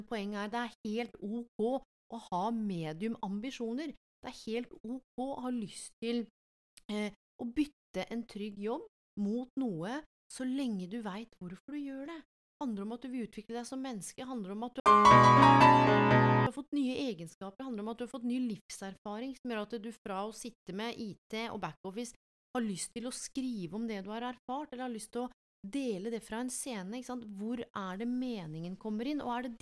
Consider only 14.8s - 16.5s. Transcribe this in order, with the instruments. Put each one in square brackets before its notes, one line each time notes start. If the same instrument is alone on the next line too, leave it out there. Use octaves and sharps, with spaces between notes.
[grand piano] G#3 C6 D6
B5 C#6
B2
B5 C#6
C#4
G#5 A#5
B2 A5 B5
G#3
B2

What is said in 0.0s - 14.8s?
poenget er det er helt ok å ha mediumambisjoner. Det er helt ok å ha lyst til å bytte en trygg jobb mot noe så lenge du veit hvorfor du gjør det. Det handler om at du vil utvikle deg som menneske, handler om at du